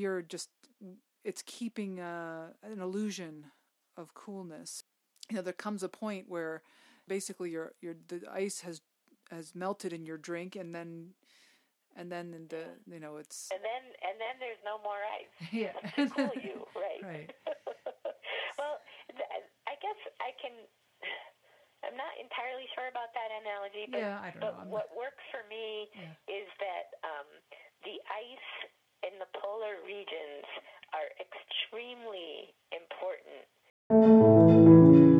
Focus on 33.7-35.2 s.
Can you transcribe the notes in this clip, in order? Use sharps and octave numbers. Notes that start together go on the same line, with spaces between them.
A3
A3
A2
E3
E3
E3
C#3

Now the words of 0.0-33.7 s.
are just it's keeping uh, an illusion of coolness you know there comes a point where basically your your the ice has has melted in your drink and then and then the you know it's and then and then there's no more ice yeah to cool you, right? right well, I guess I can. I'm not entirely sure about that analogy, but, Yeah, I don't but know. What works for me Yeah. is that um, the ice in the polar regions are extremely important